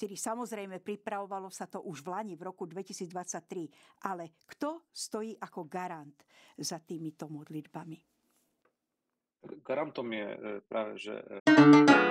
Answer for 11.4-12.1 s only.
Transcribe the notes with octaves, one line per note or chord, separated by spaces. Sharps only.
D#4
D3 D4
D4
F3 G#3 B3 C#4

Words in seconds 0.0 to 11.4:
Samozrejme, pripravovalo sa to už v Lani v roku 2023. Ale kto stojí ako garant za týmito modlitbami? Garantom je e, práve, že e,